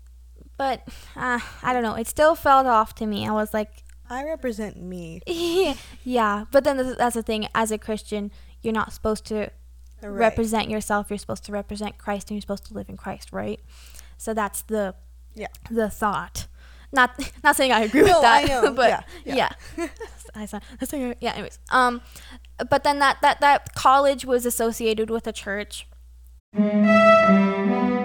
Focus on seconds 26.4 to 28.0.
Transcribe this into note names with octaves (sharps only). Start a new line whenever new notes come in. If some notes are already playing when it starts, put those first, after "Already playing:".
G#3
E5
G3
B3